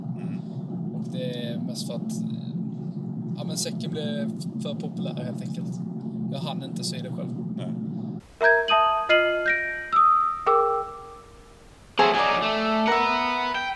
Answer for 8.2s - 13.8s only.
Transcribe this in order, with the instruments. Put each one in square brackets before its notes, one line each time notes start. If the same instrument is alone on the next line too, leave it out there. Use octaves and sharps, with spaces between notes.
[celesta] A#4 E5 A#5 G6 G#6
E5 A5 D#6 D#7 F#7
F4 D#5 F6 C7 D#7 F#7
G6 A#6 D7
D#6 E6
G#4 A#4 G5 D6 E6
[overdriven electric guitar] F#3 A3 [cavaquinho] G#4 C5 E5
[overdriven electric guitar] F#3 D#4 [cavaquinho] D5 G#5
[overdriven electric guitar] A3
[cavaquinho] A#4 E5 [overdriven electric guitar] B4 F#5
[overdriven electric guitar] G5